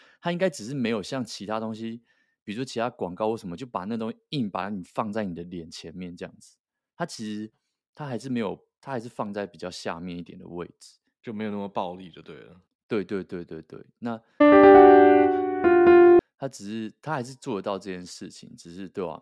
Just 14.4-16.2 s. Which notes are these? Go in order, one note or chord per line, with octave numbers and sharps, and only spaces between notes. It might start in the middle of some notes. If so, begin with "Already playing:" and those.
Already playing: D4
G4
G4
F#4
F4
F4